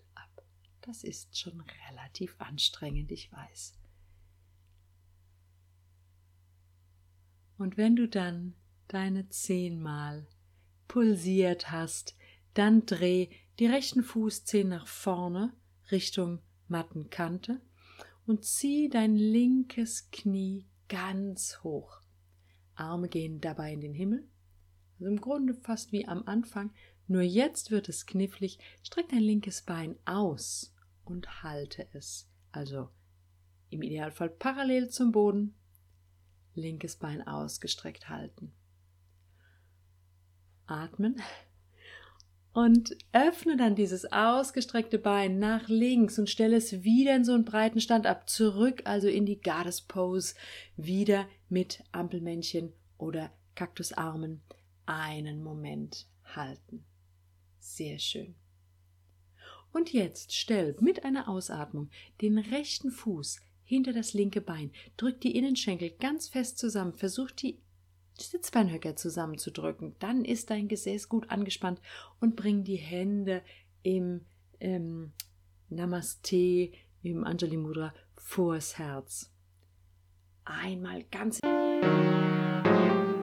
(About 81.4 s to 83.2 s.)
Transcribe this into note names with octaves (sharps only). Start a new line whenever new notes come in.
D4 F4
D#3 F#3
A2 F3 F#3 G#3
G4